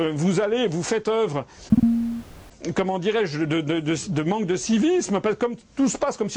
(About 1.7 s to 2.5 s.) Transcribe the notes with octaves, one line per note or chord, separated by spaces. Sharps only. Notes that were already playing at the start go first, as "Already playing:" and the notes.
A3
B3
A#3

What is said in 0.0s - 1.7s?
vous allez, vous faites œuvre,